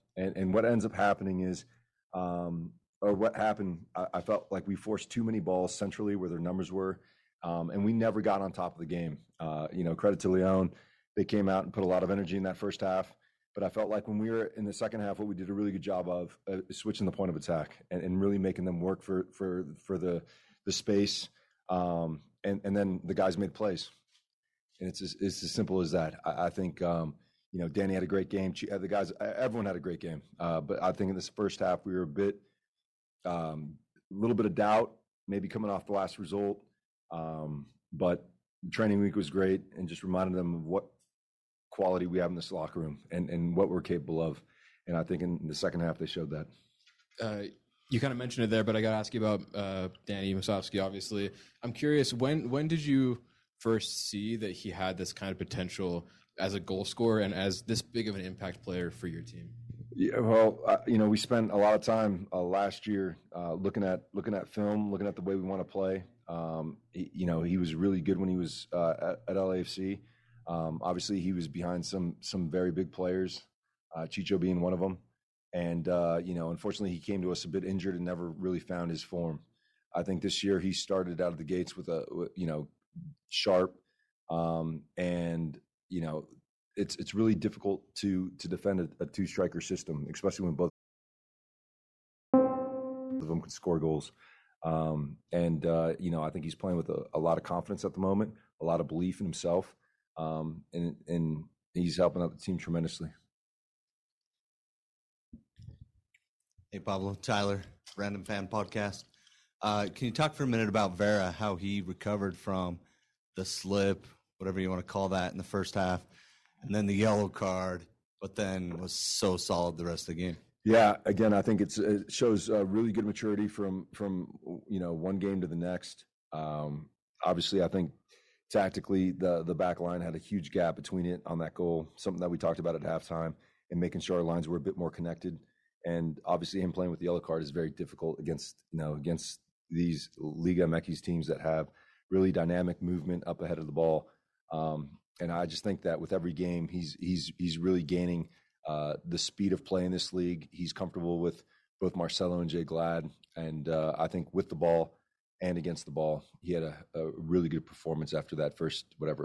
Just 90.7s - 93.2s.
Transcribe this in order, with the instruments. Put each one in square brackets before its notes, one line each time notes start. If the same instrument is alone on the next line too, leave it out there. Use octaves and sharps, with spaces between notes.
[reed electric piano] C4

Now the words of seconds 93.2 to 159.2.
of them can score goals. Um, and uh, you know, I think he's playing with a, a, lot of confidence at the moment, a lot of belief in himself, um, and and he's helping out the team tremendously. Hey Pablo, Tyler, Random Fan Podcast. Uh, can you talk for a minute about Vera, how he recovered from the slip, whatever you want to call that, in the first half, and then the yellow card, but then was so solid the rest of the game. Yeah, again, I think it shows uh, really good maturity from from you know one game to the next. Um, obviously, I think tactically the the back line had a huge gap between it on that goal, something that we talked about at halftime, and making sure our lines were a bit more connected. And obviously, him playing with the yellow card is very difficult against you know against these Liga MX teams that have really dynamic movement up ahead of the ball. Um, and I just think that with every game, he's he's he's really gaining uh, the speed of play in this league. He's comfortable with both Marcelo and Jay Glad, and uh, I think with the ball and against the ball, he had a, a, really good performance after that first whatever